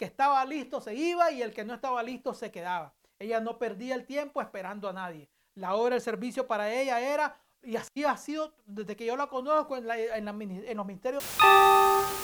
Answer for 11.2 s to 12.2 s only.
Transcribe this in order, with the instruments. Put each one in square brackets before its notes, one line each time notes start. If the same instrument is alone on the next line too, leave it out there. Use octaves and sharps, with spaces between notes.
[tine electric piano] G4 A5 D#6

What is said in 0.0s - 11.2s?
que estaba listo se iba y el que no estaba listo se quedaba. Ella no perdía el tiempo esperando a nadie. La hora del servicio para ella era, y así ha sido desde que yo la conozco en, los ministerios